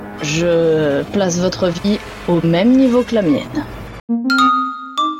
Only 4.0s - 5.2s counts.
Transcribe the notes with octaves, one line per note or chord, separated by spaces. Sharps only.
A#3
C4
F6
D#6
D#4 D6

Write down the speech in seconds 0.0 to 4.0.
je place votre vie au même niveau que la mienne.